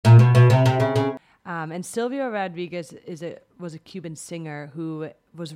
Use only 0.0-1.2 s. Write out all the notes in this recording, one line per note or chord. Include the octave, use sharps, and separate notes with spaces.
A#2
B2
B2
C3
C3
C#3
C#3